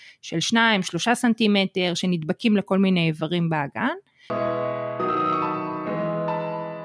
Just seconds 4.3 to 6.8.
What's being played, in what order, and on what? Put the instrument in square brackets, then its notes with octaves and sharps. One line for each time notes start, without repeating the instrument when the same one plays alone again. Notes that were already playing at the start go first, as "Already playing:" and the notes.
Already playing: [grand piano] B2 G#3 B3 E4 C#6 D#6
D#3 F#3 B3 D#6
E6
D#6
E6
C#6 D#6
A5 B5
E3 G#3 B3
A5 B5